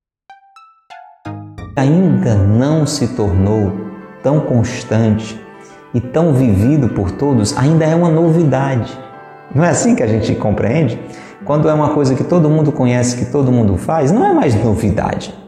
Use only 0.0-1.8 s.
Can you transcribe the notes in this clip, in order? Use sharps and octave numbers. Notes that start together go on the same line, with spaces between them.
G5
E6
F5 F#5 G#5 A5
G#2 D#3 D#4 F5 G#5 D#6
A#1 F2 G#2 D6 A#6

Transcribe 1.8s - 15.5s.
ainda não se tornou tão constante e tão vivido por todos, ainda é uma novidade. Não é assim que a gente compreende? Quando é uma coisa que todo mundo conhece, que todo mundo faz, não é mais novidade,